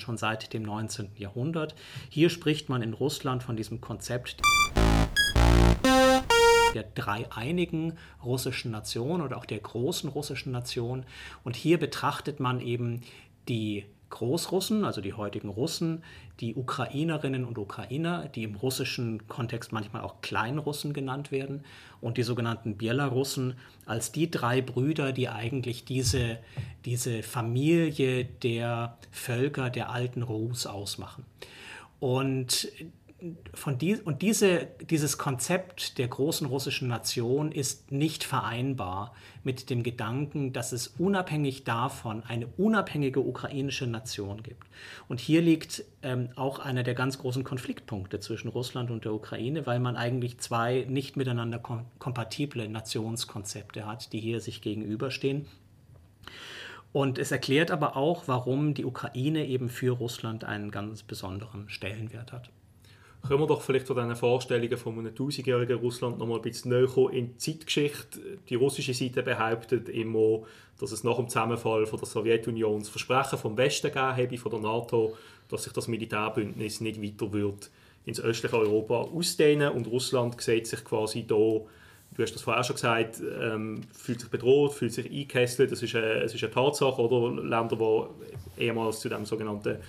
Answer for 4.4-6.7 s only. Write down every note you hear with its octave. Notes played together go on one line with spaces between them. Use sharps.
D6
A1
G#6
A#1
C4
A#4